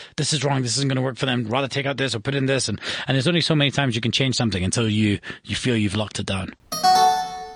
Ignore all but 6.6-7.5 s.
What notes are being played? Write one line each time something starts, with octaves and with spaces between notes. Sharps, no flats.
D#5
F#4
A4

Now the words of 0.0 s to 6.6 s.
this is wrong. This isn't going to work for them. Rather take out this or put in this. And, and there's only so many times you can change something until you, you feel you've locked it down.